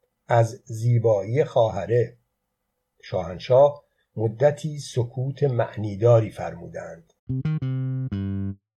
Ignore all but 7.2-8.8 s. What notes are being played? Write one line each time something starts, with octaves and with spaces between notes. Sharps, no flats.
C3
D#3
C3
G2